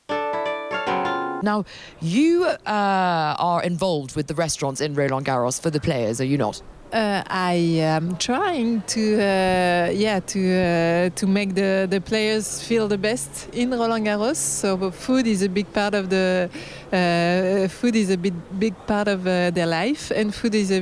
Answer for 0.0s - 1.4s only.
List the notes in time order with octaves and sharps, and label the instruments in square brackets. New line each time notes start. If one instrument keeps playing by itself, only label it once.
[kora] D4 A4
E4
D5
A4 C#5 F5
C#3 F#3 B3 C4
F4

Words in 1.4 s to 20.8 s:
Now, you uh, are involved with the restaurants in Roland Garros for the players, are you not? Uh, I am trying to, uh, yeah, to uh, to make the, the players feel the best in Roland Garros. So food is a big part of the uh, food is a big big part of uh, their life, and food is a